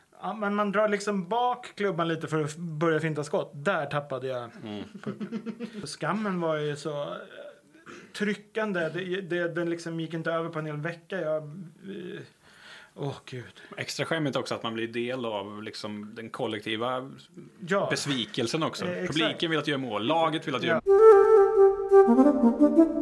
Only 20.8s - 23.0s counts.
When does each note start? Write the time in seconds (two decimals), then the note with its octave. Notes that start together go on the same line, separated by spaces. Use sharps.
20.87 G4
20.99 A4
21.12 G4
21.25 A4
21.37 G4
21.56 G4
21.90 G4
22.07 A#3
22.16 C4
22.24 D4
22.42 A#3
22.60 D4
22.76 E4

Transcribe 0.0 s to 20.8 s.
Ja, men man drar liksom bak klubban lite för att börja finta skott. Där tappade jag pucken. Skammen var ju så tryckande. Det, det, den liksom gick inte över på en hel vecka. Jag... eh, Åh, gud. Extra skämmigt också att man blir del av liksom, den kollektiva Ja. besvikelsen också. Eh. Publiken vill att du gör mål, laget vill att du gör Ja.